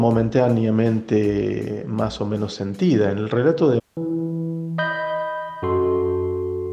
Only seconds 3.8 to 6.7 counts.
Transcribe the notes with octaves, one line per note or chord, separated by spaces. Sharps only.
E3
D#5 B5 G6
F#2 F#4 A4 C6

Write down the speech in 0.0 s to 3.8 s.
momentáneamente más o menos sentida. En el relato de